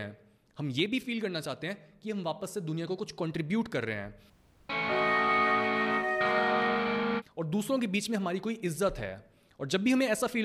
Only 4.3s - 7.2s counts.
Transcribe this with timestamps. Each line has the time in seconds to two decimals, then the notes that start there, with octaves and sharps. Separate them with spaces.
4.70 A3 C#4
4.89 F#4 D#5
6.21 G#3 A#3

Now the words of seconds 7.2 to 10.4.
और दूसरों के बीच में हमारी कोई इज़्ज़त है। और जब भी हमें ऐसा फील